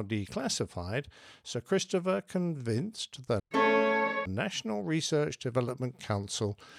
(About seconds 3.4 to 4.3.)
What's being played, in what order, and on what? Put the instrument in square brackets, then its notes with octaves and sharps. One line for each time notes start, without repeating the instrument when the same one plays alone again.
[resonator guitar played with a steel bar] A3 C#4 A4 [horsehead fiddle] C#5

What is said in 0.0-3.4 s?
declassified, Sir Christopher convinced the